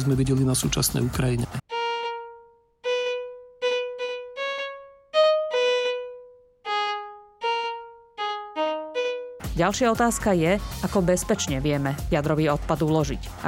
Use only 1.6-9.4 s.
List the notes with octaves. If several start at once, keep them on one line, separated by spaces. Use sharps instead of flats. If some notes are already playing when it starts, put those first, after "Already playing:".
A#4
B4
B4
B4
C#5
D#5
B4
G#4
A#4
G#4
D#4
B4